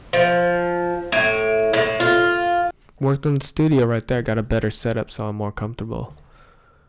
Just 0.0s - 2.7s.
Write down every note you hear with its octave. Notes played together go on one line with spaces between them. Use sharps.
F3
A2
A2
F4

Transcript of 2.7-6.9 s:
Worked in the studio right there. Got a better setup, so I'm more comfortable.